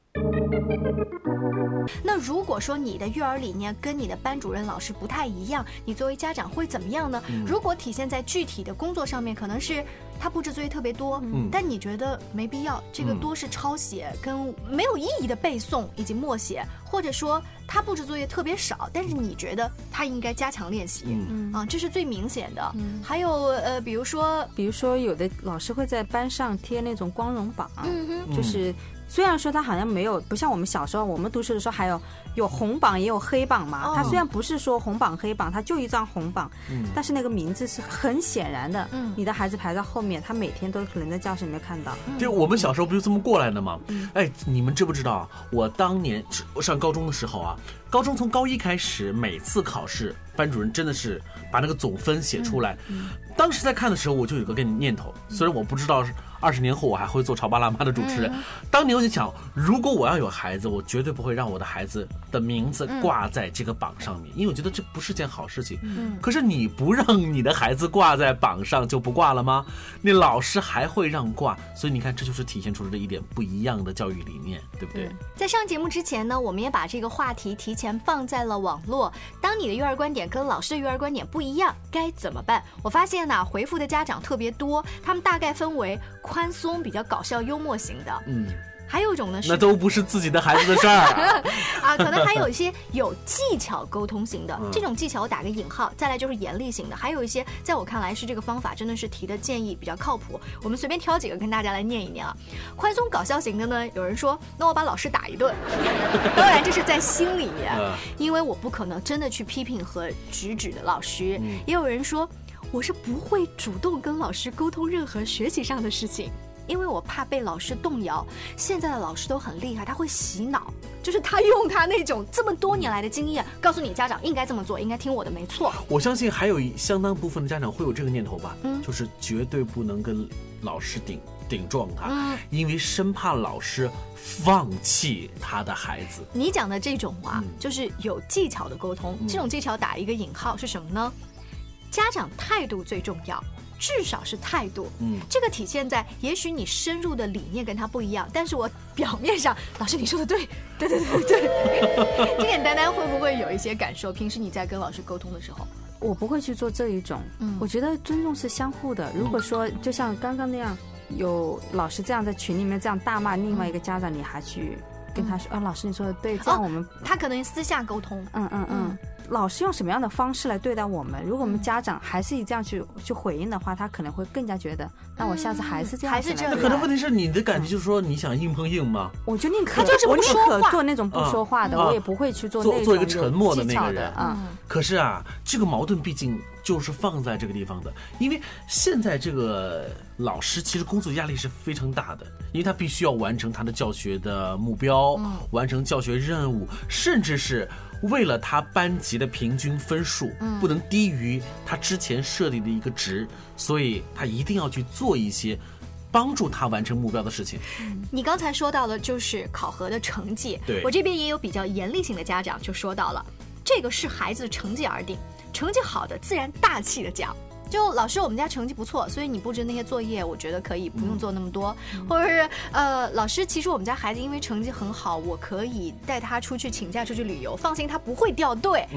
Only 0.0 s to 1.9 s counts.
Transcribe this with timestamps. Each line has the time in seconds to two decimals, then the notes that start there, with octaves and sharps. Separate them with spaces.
0.15 D#2 D3 G#3 D5
0.33 D#5
0.52 F5
0.70 G5
0.85 C5
0.98 G#4
1.12 F4
1.25 B2 B3 D4 D#4
1.53 G4